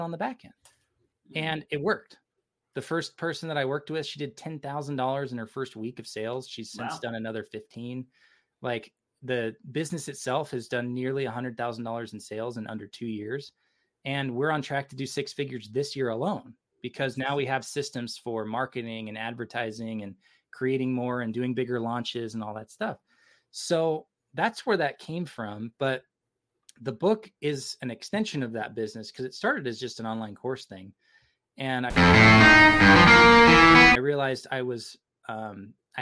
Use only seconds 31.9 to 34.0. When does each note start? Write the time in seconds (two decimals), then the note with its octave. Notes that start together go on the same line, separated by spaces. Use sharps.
31.97 F2
32.14 A2
32.40 D#4
32.81 G2
32.96 F3
33.07 A#3
33.47 E3
33.75 B3